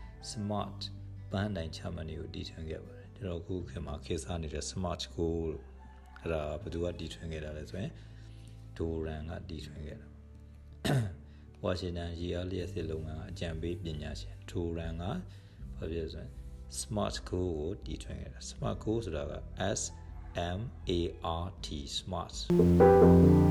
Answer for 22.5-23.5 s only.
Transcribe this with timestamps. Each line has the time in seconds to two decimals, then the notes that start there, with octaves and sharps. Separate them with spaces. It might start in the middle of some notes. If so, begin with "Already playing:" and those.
Already playing: F3
22.59 F2
22.80 C4 G4 B4
23.02 F2
23.22 D3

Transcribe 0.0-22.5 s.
smart ပန်းတိုင်ချမှတ်နေကိုတည်ထွင်ခဲ့ပါတယ်ကျွန်တော်အခုခင်မှာခေတ်စားနေတဲ့ smart goal လို့ အဲ့ဒါဘယ်သူကတည်ထွင်ခဲ့တာလဲဆိုရင်ဒိုရန်ကတည်ထွင်ခဲ့တာဝါရှင်တန်ရီယာလျက်စစ်လုပ်ငန်းအကြံပေးပညာရှင်ဒိုရန်ကဘာဖြစ်ဆိုရင် smart goal ကိုတည်ထွင်ခဲ့တာ smart goal ဆိုတာက S M A R T smart